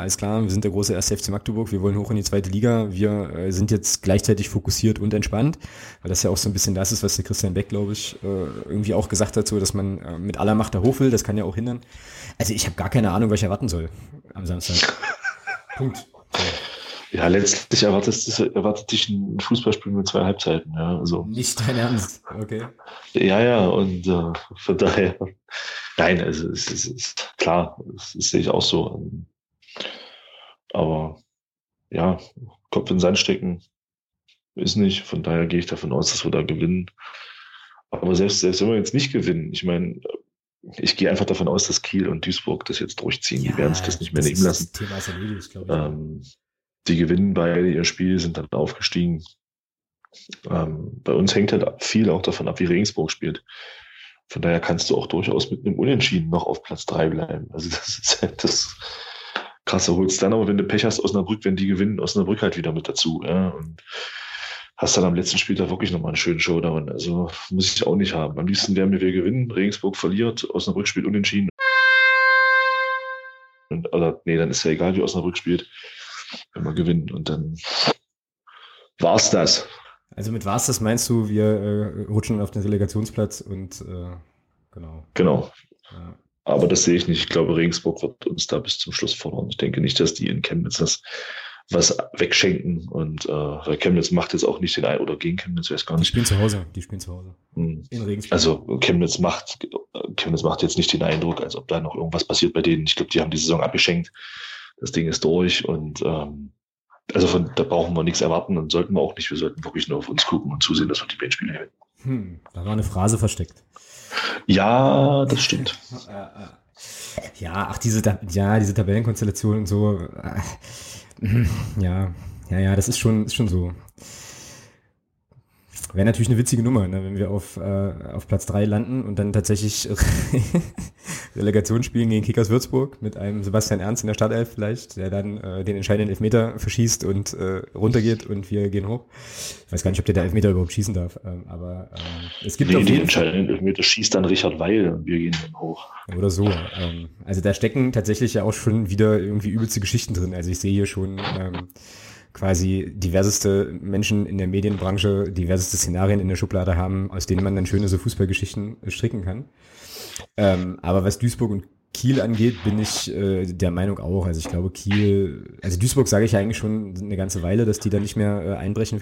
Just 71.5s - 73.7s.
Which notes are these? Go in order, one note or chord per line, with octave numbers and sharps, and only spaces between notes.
C5